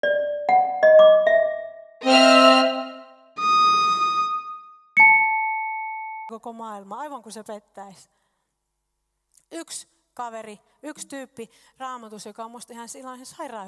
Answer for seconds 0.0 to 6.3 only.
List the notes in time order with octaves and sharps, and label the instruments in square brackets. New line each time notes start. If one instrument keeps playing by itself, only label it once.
[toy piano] D5
F#5
D#5
D6
E5
[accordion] C4 [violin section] D#5 E5 F6
[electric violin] D#6
[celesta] A5 C#7